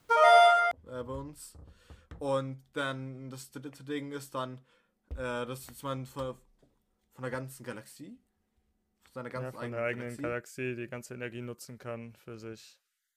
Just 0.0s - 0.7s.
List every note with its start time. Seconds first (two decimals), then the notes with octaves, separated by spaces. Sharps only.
0.10 A#4
0.17 D#5
0.23 F5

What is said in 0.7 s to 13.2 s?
äh, bei uns. Und dann das dritte Ding ist dann, äh, dass man von, von der ganzen Galaxie, seiner Ja, ganzen von der eigenen Galaxie die ganze Energie nutzen kann für sich.